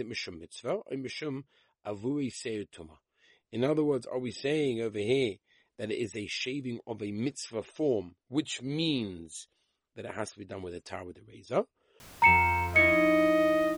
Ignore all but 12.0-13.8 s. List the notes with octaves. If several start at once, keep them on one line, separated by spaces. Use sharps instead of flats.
F2 C4 A#5 C#7 E7
D#4 E4 C#5 D#5 C#7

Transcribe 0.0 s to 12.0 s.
it Mishum Mitzvah or Mishum Avuri Tuma? In other words, are we saying over here that it is a shaving of a mitzvah form, which means that it has to be done with a tar with a razor?